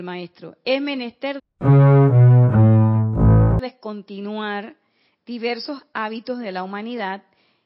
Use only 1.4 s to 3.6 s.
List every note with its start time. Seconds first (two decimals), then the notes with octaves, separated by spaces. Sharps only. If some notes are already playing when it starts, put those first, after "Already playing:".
1.63 C#3
2.12 B2
2.51 A2
3.19 A1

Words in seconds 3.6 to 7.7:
descontinuar diversos hábitos de la humanidad